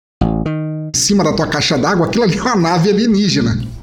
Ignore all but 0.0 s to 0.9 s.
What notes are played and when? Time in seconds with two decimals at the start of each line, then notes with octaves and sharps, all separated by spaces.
0.21 A1
0.46 D#3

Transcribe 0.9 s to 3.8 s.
cima da tua caixa d'água? Aquilo ali é uma nave alienígena.